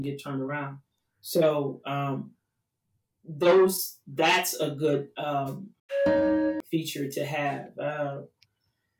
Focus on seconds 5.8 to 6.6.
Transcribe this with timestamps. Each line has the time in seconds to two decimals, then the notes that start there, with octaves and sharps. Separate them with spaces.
5.90 C#5
6.06 D#4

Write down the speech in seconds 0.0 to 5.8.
get turned around. So um, those that's a good um,